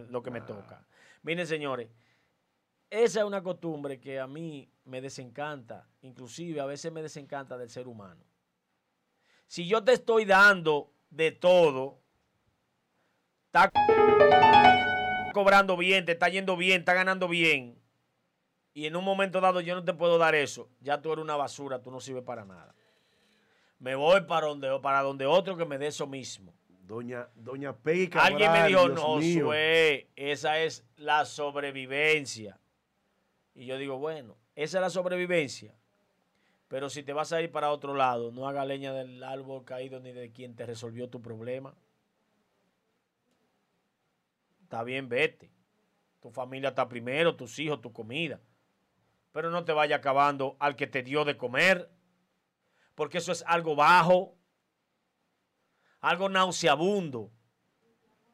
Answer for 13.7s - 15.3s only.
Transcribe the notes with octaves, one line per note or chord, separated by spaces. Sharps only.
G#5
A4
G#4
G#4
D5
F#5
A5
G#5
F#5